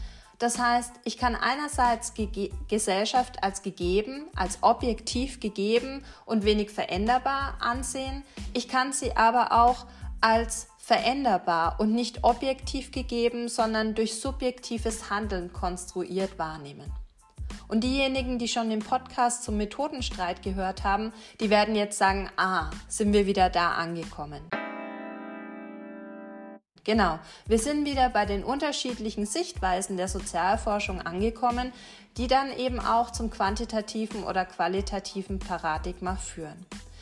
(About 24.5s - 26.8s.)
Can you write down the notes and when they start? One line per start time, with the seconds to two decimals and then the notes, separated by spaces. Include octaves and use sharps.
24.53 G3 A3 C4 C#4 D#4 E4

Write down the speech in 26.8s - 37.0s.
Genau, wir sind wieder bei den unterschiedlichen Sichtweisen der Sozialforschung angekommen, die dann eben auch zum quantitativen oder qualitativen Paradigma führen.